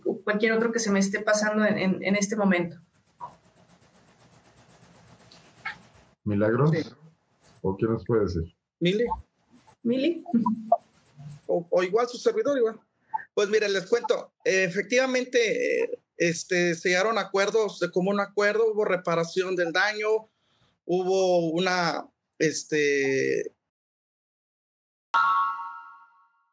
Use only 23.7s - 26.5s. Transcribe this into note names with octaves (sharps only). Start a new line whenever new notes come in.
A#5 C#6 E6 F6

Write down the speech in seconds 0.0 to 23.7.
cualquier otro que se me esté pasando en, este momento. ¿Milagros? ¿O qué nos puede decir? Mili. Mili. O, igual su servidor, igual. Pues miren, les cuento, efectivamente, este, se llegaron acuerdos de común acuerdo, hubo reparación del daño, hubo una este,